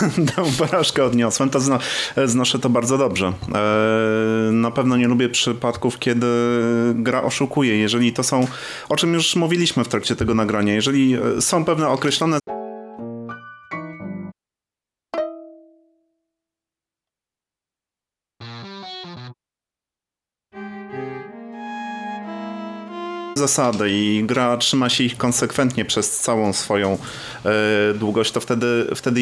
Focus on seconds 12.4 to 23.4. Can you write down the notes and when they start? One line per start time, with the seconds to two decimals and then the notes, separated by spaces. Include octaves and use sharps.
12.47 A3 G4 C#5 E5 F#5 G#5
12.98 A#2 A#3
13.29 D6 F#6
13.71 E3 D#4 C#6 B6 C#7
14.00 G1 G2 F3
15.14 E4 D#5
18.41 A#2
18.62 G3
18.82 F#4
19.04 F3
19.17 B2
20.53 G#3 G4
20.88 C3 G4 G#4
21.25 G#3 A#3
21.57 G#5
22.26 E4
22.91 F4